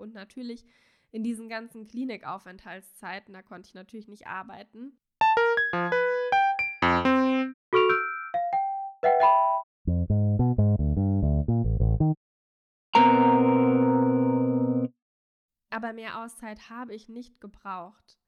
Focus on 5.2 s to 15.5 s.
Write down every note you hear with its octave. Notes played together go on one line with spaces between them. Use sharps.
A5
A#4
G#6
F3
B4
G5
D7
F2
C4
F#4 A4 C#6 F6 D7 F7
E6 F6 G6 D7
F5
G5
B4 E5 F#5 G5
E5 G5 B5
F2
G#2
B2
G#2
D2
G2
D2
A#2
A1
A1
D#3
B2 B3 C4 A#4 A#5